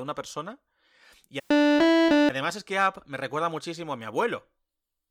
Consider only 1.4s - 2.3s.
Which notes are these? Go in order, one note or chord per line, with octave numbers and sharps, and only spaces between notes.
D4
E4
D4